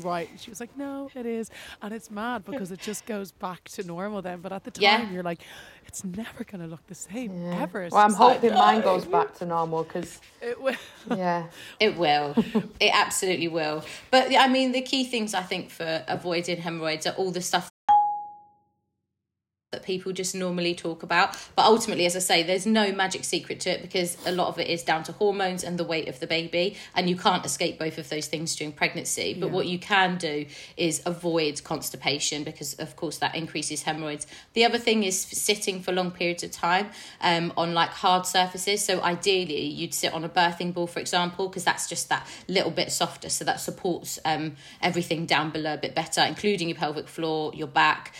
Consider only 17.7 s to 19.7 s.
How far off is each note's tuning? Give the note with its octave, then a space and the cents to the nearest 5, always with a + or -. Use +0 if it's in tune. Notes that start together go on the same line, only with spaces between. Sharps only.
G#5 -5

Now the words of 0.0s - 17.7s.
right. She was like, no, it is, and it's mad because it just goes back to normal then. But at the time, Yeah. you're like, it's never going to look the same Yeah. ever. It's Well, I'm just like, hoping mine goes back to normal because, it will. yeah. It will. it absolutely will. But I mean, the key things I think for avoiding hemorrhoids are all the stuff